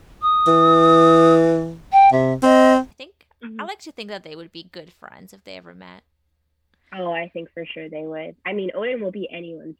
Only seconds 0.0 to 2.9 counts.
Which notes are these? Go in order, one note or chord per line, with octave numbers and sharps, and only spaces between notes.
D#6
E3
G5
C3 E5
C4 D#5